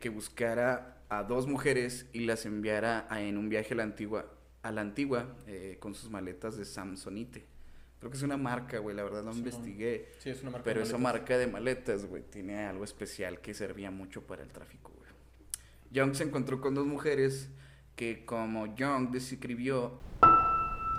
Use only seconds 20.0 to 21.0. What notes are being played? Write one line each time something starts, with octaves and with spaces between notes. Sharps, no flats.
E6